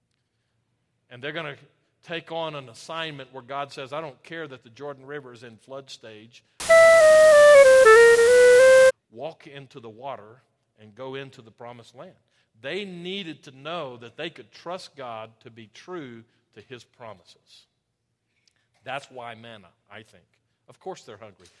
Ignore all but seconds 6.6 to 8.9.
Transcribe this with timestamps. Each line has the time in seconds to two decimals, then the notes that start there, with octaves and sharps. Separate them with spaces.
6.70 E5
7.01 D#5
7.32 D5
7.54 C#5
7.64 C5
7.85 A4
7.96 A#4
8.17 A#4
8.28 B4
8.60 C5